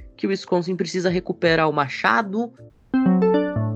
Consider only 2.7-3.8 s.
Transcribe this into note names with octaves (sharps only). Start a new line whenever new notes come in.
C4
F#3
A4
D4
A2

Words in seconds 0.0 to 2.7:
que o Wisconsin precisa recuperar o Machado,